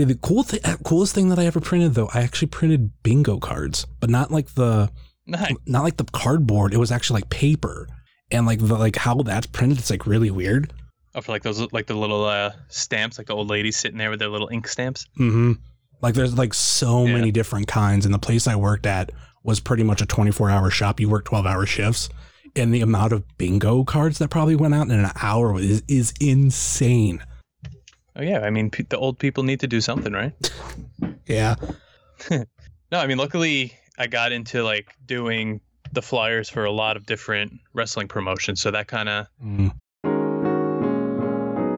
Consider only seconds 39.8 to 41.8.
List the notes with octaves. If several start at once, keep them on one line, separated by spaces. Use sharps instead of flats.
D#3 G#3 C#4 F#4 A#4
D#3 G#3 C#4 F#4 A#4
A#2 G#3 C#4
A#2 G#3 C#4
F#3 B3 D#4 G#4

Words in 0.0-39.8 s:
The cool thing, coolest thing that I ever printed though, I actually printed bingo cards, but not like the, nice. not like the cardboard. It was actually like paper, and like the like how that's printed. It's like really weird. Oh, for like those like the little uh, stamps, like the old ladies sitting there with their little ink stamps. Mm-hmm. Like there's like so Yeah. many different kinds, and the place I worked at was pretty much a 24 hour shop. You work 12 hour shifts, and the amount of bingo cards that probably went out in an hour is is insane. Oh yeah, I mean the old people need to do something, right? Yeah. No, I mean luckily I got into like doing the flyers for a lot of different wrestling promotions, so that kind of Mm.